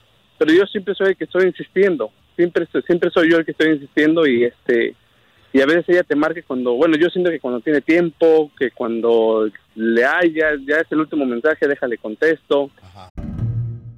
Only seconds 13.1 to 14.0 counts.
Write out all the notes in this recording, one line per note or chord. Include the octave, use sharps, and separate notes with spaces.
D4
A3
E3
B3
A#2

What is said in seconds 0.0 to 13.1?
pero yo siempre soy el que estoy insistiendo, siempre, siempre soy yo el que estoy insistiendo y este, y a veces ella te marca cuando, bueno, yo siento que cuando tiene tiempo, que cuando le haya, ya es el último mensaje, déjale contesto.